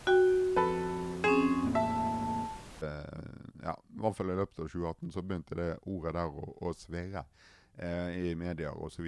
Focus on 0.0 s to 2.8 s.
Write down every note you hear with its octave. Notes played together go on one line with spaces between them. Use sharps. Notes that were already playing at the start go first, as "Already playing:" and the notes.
F#4 G5
F2 A4 B4
C4 C#4 G#4
E2 A2 A#3
E5 A5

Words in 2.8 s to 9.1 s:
Eh, ja, I hvert fall i løpet av 2018 så begynte det ordet der å, å svirre. Eh, I medier osv.